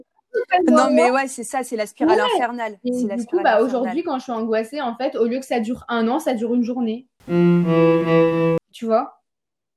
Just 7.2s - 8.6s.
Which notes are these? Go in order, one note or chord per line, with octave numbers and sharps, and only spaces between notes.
F3
E3
E3